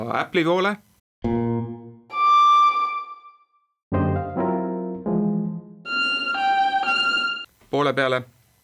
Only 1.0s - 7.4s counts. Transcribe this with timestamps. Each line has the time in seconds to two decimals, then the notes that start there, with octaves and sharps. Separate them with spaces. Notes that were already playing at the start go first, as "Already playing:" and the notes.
1.24 A#2
2.15 D6
3.92 F#2 D3 A#3 G4 C5 D#5
4.16 F5
4.36 F#3 C4 E4 F4 A#4
5.06 E3 F3 G#3
5.87 F6
6.37 G5
6.86 F6